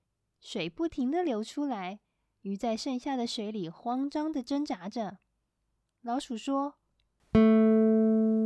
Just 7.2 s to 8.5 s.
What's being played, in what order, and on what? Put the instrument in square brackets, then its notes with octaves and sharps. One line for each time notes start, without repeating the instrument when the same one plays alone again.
[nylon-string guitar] A3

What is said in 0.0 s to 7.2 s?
水不停的流出来。鱼在剩下的水里慌张的挣扎着。老鼠说